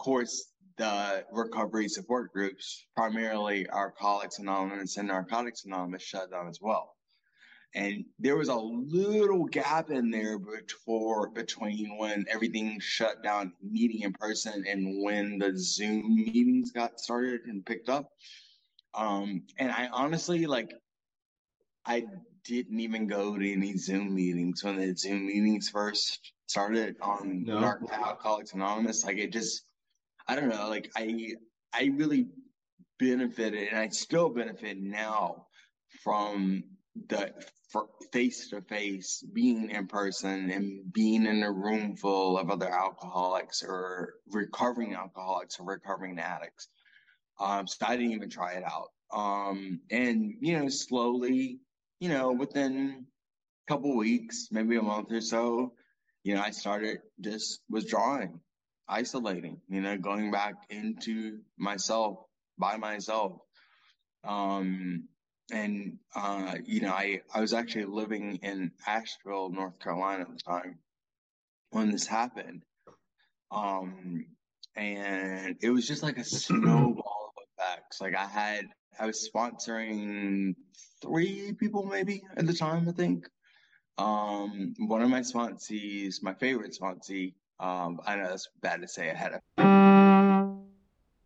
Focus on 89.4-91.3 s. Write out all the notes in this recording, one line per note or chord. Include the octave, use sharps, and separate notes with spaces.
G3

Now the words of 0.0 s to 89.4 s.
course the recovery support groups, primarily Alcoholics Anonymous and Narcotics Anonymous, shut down as well. And there was a little gap in there before between when everything shut down meeting in person and when the Zoom meetings got started and picked up. Um, and I honestly like I didn't even go to any Zoom meetings when the Zoom meetings first started on no. Alcoholics Anonymous. Like it just I don't know, like I I really benefited and I still benefit now from the face to face, being in person and being in a room full of other alcoholics or recovering alcoholics or recovering addicts. Um, so I didn't even try it out. Um, and you know, slowly, you know, within a couple weeks, maybe a month or so, you know, I started just withdrawing, isolating, you know, going back into myself by myself. Um, and uh, you know, I I was actually living in Asheville, North Carolina at the time when this happened. Um, and it was just like a snowball of effects. Like I had, I was sponsoring three people maybe at the time, I think. Um, one of my sponsees, my favorite sponsee, um, I know that's bad to say I had a